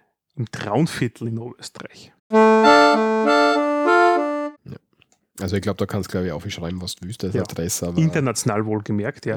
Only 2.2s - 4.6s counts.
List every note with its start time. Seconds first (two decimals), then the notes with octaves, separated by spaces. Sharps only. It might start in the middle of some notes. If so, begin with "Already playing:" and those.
2.33 A3
2.63 D4 A4 F5 A5
2.94 A3
3.24 D4 A4 F5 A5
3.55 D4
3.85 F4 A4 F5
4.16 D4